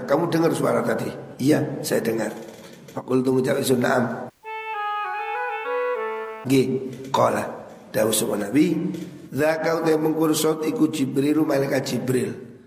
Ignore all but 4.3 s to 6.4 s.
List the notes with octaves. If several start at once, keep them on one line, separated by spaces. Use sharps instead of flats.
A4 A5
A5
G#4 G#5
F#4
G#4
A4
B4
A4
C#4 B4
A3 A4
A3